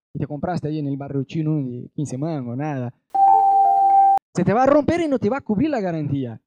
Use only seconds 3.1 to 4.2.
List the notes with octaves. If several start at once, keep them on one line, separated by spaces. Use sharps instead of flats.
F4 G5
A5
A4
G5
F4 G5
F5
F4
G5
F4 G5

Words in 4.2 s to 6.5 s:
Se te va a romper y no te va a cubrir la garantía.